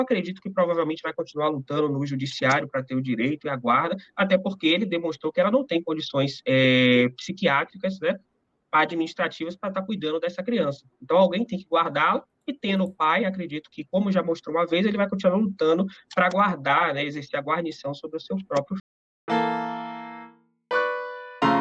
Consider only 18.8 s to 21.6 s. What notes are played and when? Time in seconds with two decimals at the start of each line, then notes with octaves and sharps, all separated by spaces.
19.28 E3 A#3 A4
20.71 B4 D5 C#6 F#6
21.42 F2 C#3 A3 F5 A#5 C6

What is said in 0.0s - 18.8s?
acredito que provavelmente vai continuar lutando no judiciário para ter o direito e a guarda, até porque ele demonstrou que ela não tem condições é, psiquiátricas, né, administrativas para estar tá cuidando dessa criança. Então, alguém tem que guardá-la, e tendo o pai, acredito que, como já mostrou uma vez, ele vai continuar lutando para guardar, né, exercer a guarnição sobre o seu próprio